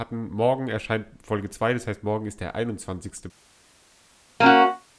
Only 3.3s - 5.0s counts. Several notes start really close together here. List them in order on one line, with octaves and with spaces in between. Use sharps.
A#3 C#4 F#4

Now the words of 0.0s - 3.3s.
hatten. Morgen erscheint Folge 2, das heißt, morgen ist der 21.